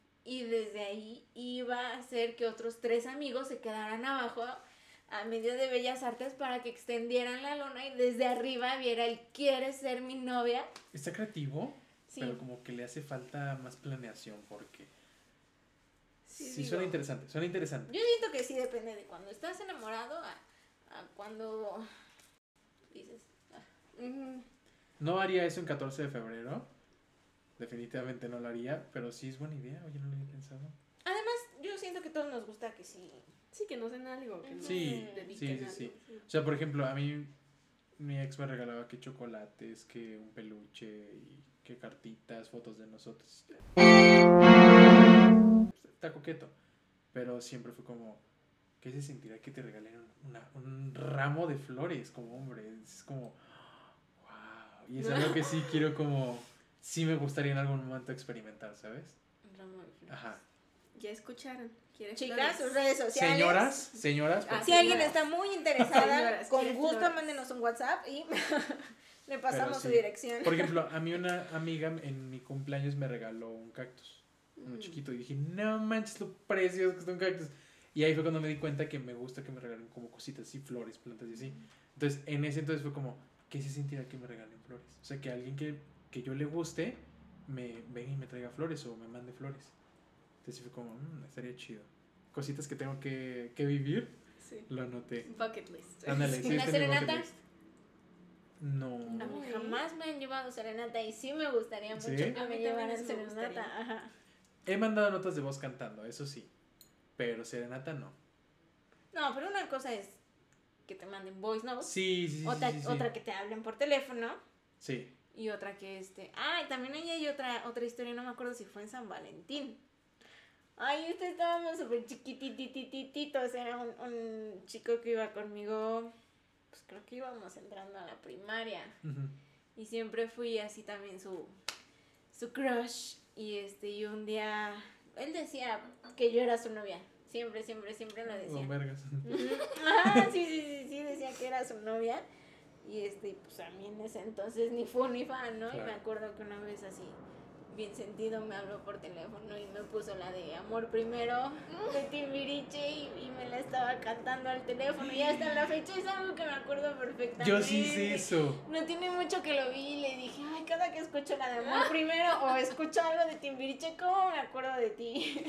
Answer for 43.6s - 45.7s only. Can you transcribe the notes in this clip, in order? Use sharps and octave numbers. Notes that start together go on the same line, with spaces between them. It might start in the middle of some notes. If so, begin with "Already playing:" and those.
F3 A3 G4 C#7
F#3 A3 A#3 F#4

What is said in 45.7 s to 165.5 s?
Está coqueto. Pero siempre fue como, ¿qué se sentirá que te regalen una, un ramo de flores como hombre? Es como, wow. Y es algo que sí quiero como, sí me gustaría en algún momento experimentar, ¿sabes? Ramo de flores. Ajá. Ya escucharon. ¿Quieres Chicas, sus redes sociales. Señoras, señoras, Ah, Si alguien está muy interesada, Señoras, con ¿quieres gusto flores? mándenos un WhatsApp y le pasamos sí. su dirección. Por ejemplo, a mí una amiga en mi cumpleaños me regaló un cactus, uno Mm. chiquito, y dije, no manches lo precioso que está un cactus. Y ahí fue cuando me di cuenta que me gusta que me regalen como cositas así, flores, plantas y así. Entonces, en ese entonces fue como, ¿qué se sentirá que me regalen flores? O sea, que alguien que, que yo le guste me venga y me traiga flores o me mande flores. Entonces fue como, "Mm, estaría chido. Cositas que tengo que, que vivir, Sí. lo anoté. Bucket list. Ándale, sí, ¿La está en mi bucket serenata? list. No. A mí Ay. jamás me han llevado serenata y sí me gustaría mucho ¿Sí? que me llevaran serenata. Ajá. He mandado notas de voz cantando, eso sí. Pero serenata no. No, pero una cosa es que te manden voice notes, Sí, sí, sí. otra, sí, sí. otra que te hablen por teléfono Sí. Y otra que este... Ah, y también ahí hay otra, otra historia, no me acuerdo si fue en San Valentín. Ay, este estábamos súper chiquitititititos, era un, un chico que iba conmigo, pues creo que íbamos entrando a la primaria. Y siempre fui así también su, su crush. Y este, y un día, él decía que yo era su novia. Siempre, siempre, siempre lo decía. Con vergas. Ajá, sí, sí, sí, sí, decía que era su novia. Y este, pues a mí en ese entonces ni fue ni fan, ¿no? Y me acuerdo que una vez así, bien sentido, me habló por teléfono y me puso la de Amor Primero de Timbiriche y, y me la estaba cantando al teléfono. Y hasta la fecha es algo que me acuerdo perfectamente. Yo sí hice eso. No tiene mucho que lo vi y le dije, ay, cada que escucho la de Amor Primero o escucho algo de Timbiriche, ¿cómo me acuerdo de ti?